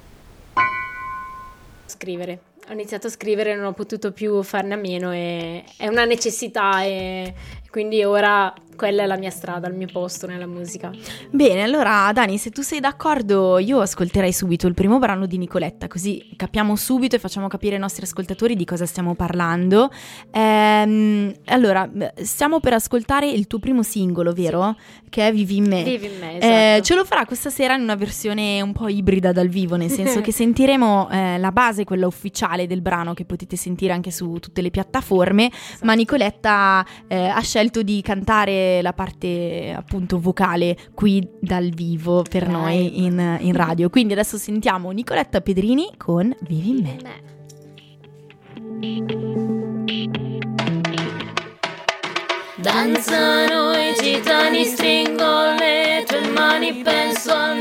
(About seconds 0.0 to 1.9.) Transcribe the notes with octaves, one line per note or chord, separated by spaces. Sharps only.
C6 F#6 B6 C#7 D7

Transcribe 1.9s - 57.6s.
scrivere. Ho iniziato a scrivere non ho potuto più farne a meno. È una necessità e quindi ora quella è la mia strada, il mio posto nella musica. Bene, allora Dani, se tu sei d'accordo, io ascolterei subito il primo brano di Nicoletta, così capiamo subito e facciamo capire ai nostri ascoltatori di cosa stiamo parlando. Ehm, allora, stiamo per ascoltare il tuo primo singolo, vero? Che è Vivi in me. Vivi in me, Eh, esatto. ce lo farà questa sera in una versione un po' ibrida dal vivo, nel senso che sentiremo eh, la base, quella ufficiale del brano che potete sentire anche su tutte le piattaforme, Esatto. ma Nicoletta eh, ha scelto di cantare la parte appunto vocale qui dal vivo per noi in, in radio. Quindi adesso sentiamo Nicoletta Pedrini con Vivi in me. Danzano i gitani, stringo le tue mani, penso al